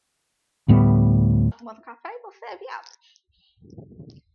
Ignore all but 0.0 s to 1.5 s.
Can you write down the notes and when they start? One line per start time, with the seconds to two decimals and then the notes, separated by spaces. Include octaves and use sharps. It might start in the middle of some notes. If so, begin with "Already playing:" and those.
0.68 D2 A2 G3 B3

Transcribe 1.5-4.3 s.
tomando café e você é viado.